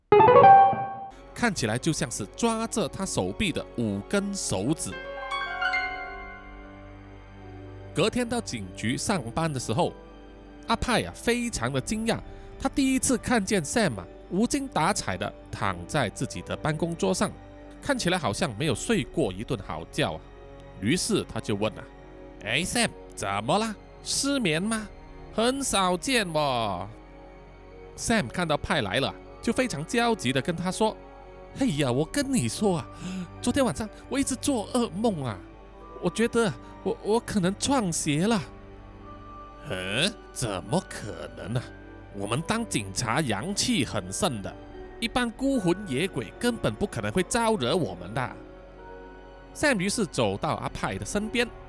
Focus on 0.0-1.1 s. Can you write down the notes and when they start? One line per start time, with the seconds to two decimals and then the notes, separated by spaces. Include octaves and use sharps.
0.12 G#4
0.20 A5
0.28 B4
0.36 C#5
0.43 G5